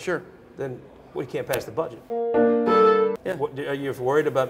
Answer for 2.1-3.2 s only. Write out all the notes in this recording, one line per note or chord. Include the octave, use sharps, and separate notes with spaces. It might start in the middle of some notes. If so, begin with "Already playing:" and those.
Already playing: A#3
A#3 D4
G3 A4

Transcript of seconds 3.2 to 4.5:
Yeah. What, are you worried about?